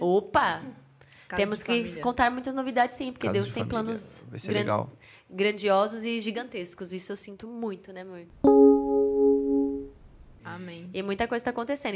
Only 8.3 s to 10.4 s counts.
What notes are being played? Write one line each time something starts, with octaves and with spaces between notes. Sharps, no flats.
C#4 G#4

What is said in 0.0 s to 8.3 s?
Opa! Casos Temos que família. contar muitas novidades, sim, porque Casos Deus de tem família. planos Vai ser gran- legal. Grandiosos e gigantescos. Isso eu sinto muito, né, amor?